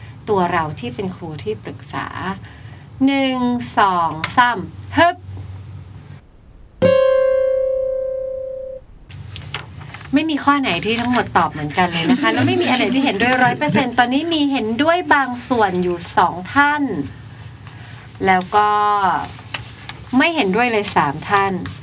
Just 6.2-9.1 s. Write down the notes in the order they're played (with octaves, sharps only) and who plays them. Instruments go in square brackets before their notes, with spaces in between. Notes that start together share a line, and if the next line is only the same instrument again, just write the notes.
[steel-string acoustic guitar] C5 C#5